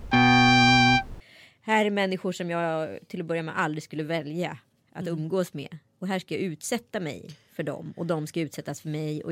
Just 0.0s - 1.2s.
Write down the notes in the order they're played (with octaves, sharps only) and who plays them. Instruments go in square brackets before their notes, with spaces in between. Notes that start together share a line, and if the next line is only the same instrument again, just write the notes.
[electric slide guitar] B2 [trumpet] G5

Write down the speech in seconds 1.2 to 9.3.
här är människor som jag till att börja med aldrig skulle välja att umgås med. Och här ska jag utsätta mig för dem och de ska utsättas för mig och